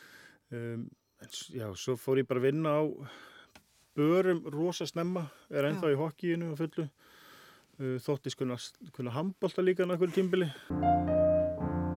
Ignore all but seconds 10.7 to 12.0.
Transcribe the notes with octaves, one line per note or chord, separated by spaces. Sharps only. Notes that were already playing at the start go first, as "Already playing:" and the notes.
Already playing: F2 D3
F5
D#5
F2 D3